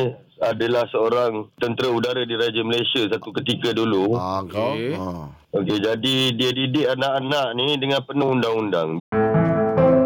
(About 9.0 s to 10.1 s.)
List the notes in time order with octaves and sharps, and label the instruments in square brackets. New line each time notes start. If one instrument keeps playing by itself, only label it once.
[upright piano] A2
E3
A2
E3 C4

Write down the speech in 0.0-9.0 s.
adalah seorang tentera udara di Raja Malaysia satu ketika dulu. Ah, kau. Ah. Okey, jadi dia didik anak-anak ni dengan penuh undang-undang.